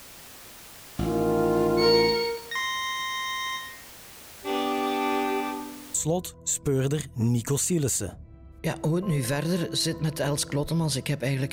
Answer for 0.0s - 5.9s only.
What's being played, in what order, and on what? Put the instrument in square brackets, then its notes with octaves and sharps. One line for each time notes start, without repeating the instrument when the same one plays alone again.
[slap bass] A1 [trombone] D#3 [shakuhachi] F4
[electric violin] A#4 C#7
[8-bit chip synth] C6 A#6
[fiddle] B3 D4 [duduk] G4